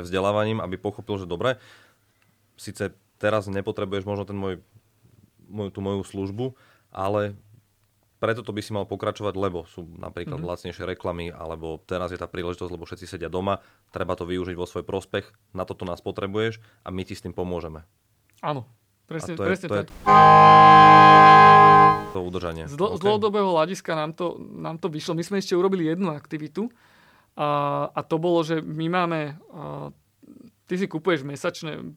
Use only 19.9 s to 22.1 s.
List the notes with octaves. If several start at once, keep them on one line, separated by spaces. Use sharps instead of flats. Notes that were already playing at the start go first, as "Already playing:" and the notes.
G#2 D#3 G#4 G5 G#5 C6